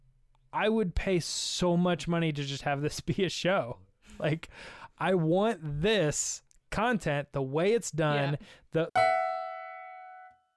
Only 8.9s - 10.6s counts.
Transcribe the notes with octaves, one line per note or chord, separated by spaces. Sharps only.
E5 F#5